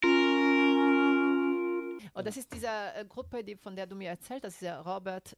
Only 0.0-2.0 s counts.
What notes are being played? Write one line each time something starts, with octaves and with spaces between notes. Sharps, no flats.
C#4 F4 A#4